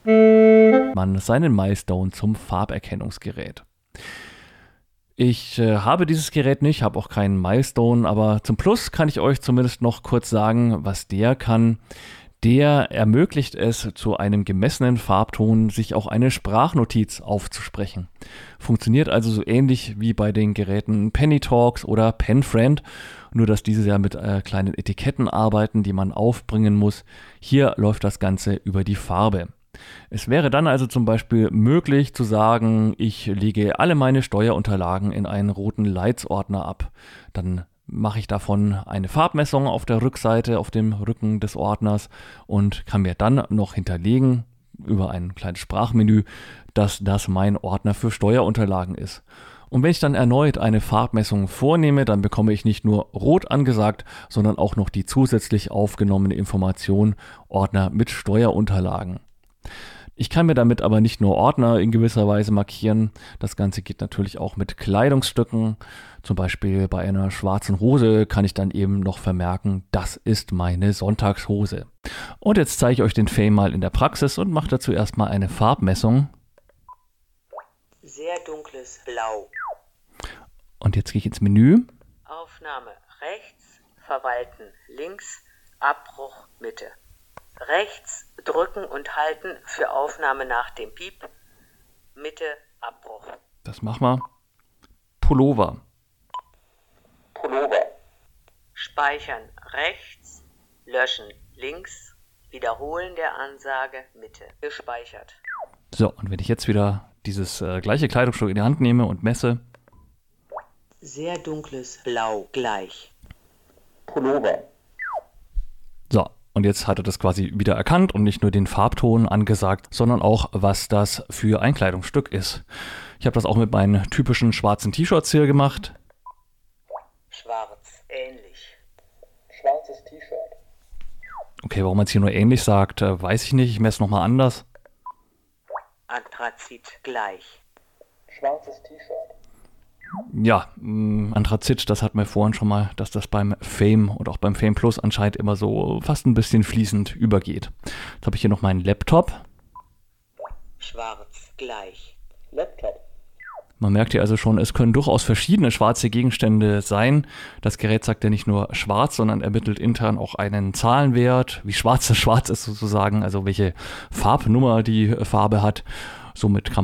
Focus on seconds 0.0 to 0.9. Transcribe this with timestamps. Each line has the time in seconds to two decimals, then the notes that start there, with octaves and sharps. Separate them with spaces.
0.07 A3
0.72 C4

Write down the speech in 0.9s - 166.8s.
man seinen Milestone zum Farberkennungsgerät. Ich äh, habe dieses Gerät nicht, habe auch keinen Milestone, aber zum Plus kann ich euch zumindest noch kurz sagen, was der kann der ermöglicht es, zu einem gemessenen Farbton sich auch eine Sprachnotiz aufzusprechen. Funktioniert also so ähnlich wie bei den Geräten Penny Talks oder PenFriend, nur dass diese ja mit äh, kleinen Etiketten arbeiten, die man aufbringen muss. Hier läuft das Ganze über die Farbe. Es wäre dann also zum Beispiel möglich zu sagen, ich lege alle meine Steuerunterlagen in einen roten Leitsordner ab. Dann mache ich davon eine Farbmessung auf der Rückseite, auf dem Rücken des Ordners und kann mir dann noch hinterlegen über ein kleines Sprachmenü, dass das mein Ordner für Steuerunterlagen ist. Und wenn ich dann erneut eine Farbmessung vornehme, dann bekomme ich nicht nur rot angesagt, sondern auch noch die zusätzlich aufgenommene Information Ordner mit Steuerunterlagen. Ich kann mir damit aber nicht nur Ordner in gewisser Weise markieren. Das Ganze geht natürlich auch mit Kleidungsstücken. Zum Beispiel bei einer schwarzen Hose kann ich dann eben noch vermerken, das ist meine Sonntagshose. Und jetzt zeige ich euch den Fame mal in der Praxis und mache dazu erstmal eine Farbmessung. Sehr dunkles Blau. Und jetzt gehe ich ins Menü. Aufnahme rechts, verwalten links, Abbruch Mitte. Rechts drücken und halten für Aufnahme nach dem Piep. Mitte Abbruch. Das machen wir. Pullover. Pullover. Speichern rechts, löschen links, wiederholen der Ansage Mitte. Gespeichert. So, und wenn ich jetzt wieder dieses äh, gleiche Kleidungsstück in die Hand nehme und messe. Sehr dunkles Blau gleich. Pullover. Und jetzt hat er das quasi wieder erkannt und nicht nur den Farbton angesagt, sondern auch, was das für ein Kleidungsstück ist. Ich habe das auch mit meinen typischen schwarzen T-Shirts hier gemacht. Schwarz, ähnlich. Schwarzes T-Shirt. Okay, warum man es hier nur ähnlich sagt, äh, weiß ich nicht. Ich messe nochmal anders. Anthrazit gleich. Schwarzes T-Shirt. Ja, mh, Anthrazit, das hatten wir vorhin schon mal, dass das beim Fame und auch beim Fame Plus anscheinend immer so fast ein bisschen fließend übergeht. Jetzt habe ich hier noch meinen Laptop. Schwarz gleich. Laptop. Man merkt hier also schon, es können durchaus verschiedene schwarze Gegenstände sein. Das Gerät sagt ja nicht nur schwarz, sondern ermittelt intern auch einen Zahlenwert, wie schwarz das schwarz ist sozusagen, also welche Farbnummer die Farbe hat. Somit kann